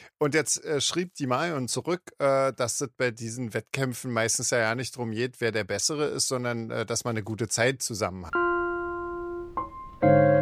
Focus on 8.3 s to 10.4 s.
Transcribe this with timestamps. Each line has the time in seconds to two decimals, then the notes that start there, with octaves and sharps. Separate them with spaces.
8.33 F4 F6
9.57 C6
10.02 G#2 D3 C5 C#5 F5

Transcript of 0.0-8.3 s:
und jetzt äh, schrieb die Marion zurück, äh, dass es bei diesen Wettkämpfen meistens ja nicht drum geht, wer der Bessere ist, sondern äh, dass man eine gute Zeit zusammen